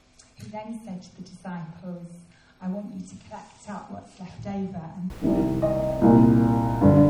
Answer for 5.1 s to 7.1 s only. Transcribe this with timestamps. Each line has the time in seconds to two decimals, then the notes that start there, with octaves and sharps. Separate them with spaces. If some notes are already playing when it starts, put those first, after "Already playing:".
5.21 C2 C3 D#3
5.62 D#5
6.01 C2 A#2
6.81 G2 D3